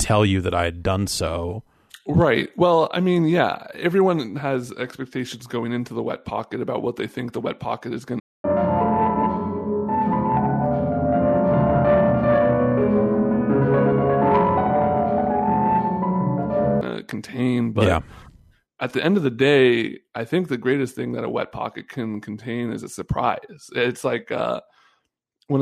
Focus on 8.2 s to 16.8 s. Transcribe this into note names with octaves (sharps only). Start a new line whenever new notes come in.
F#2 D5
F5
F3
A5
A3 B5
A5
A3
B5
F#2 A5
B5
G#3
G#3
G#3
B3 A5
A5
F3
B5
C#2 A5
F#5
C#3
F#5
B3 D5
F5
F2 D5
F2 F5
D5
F3 F5
D5
F#3 F5
D5
D2 F5
D5
D2 F5
F#3 D5
B2
F5
B2 D5
C#5
B2 B4
B2
G#3
A2
B3
B3
C#3
B4
G#3
C#5
C#3 F5
F5
G#3
C#5
F#2 A5
B5
F3
F#2 F#5
D5
A3
F5
G#3 D5
D5
B3
F#5
G#3 G#5
A5
F3
A5
F#3 A5
F#3
F#3 B5
D3
A3 F5
D5
C#2
B4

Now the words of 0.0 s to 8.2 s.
tell you that I had done so. Right. Well, I mean, yeah, everyone has expectations going into the wet pocket about what they think the wet pocket is going